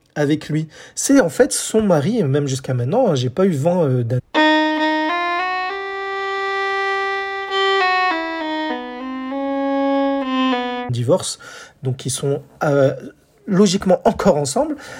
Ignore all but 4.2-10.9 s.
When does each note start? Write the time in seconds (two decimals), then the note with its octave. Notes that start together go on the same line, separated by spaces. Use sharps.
4.34 D#4
4.79 D#4
5.09 F4
5.39 F#4
5.69 G4
7.50 G4
7.81 F#4
8.11 E4
8.41 D#4
8.70 B3
9.00 C4
9.31 C#4
10.21 C4
10.52 B3